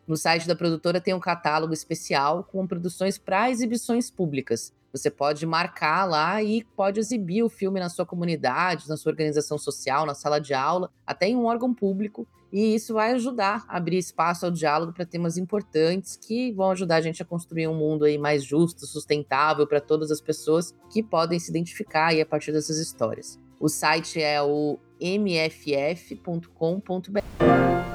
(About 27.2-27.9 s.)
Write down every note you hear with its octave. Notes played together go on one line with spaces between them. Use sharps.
C3 F3 A#3 F4 D5
F5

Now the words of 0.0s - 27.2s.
No site da produtora tem um catálogo especial com produções para exibições públicas. Você pode marcar lá e pode exibir o filme na sua comunidade, na sua organização social, na sala de aula, até em um órgão público. E isso vai ajudar a abrir espaço ao diálogo para temas importantes que vão ajudar a gente a construir um mundo aí mais justo, sustentável para todas as pessoas que podem se identificar aí a partir dessas histórias. O site é o mff.com.br.